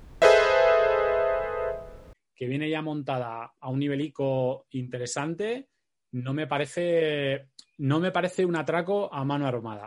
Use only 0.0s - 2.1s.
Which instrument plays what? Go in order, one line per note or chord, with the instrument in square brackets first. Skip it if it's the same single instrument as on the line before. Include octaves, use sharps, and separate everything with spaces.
[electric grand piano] G#4 A4 B4 C5 D#5 E5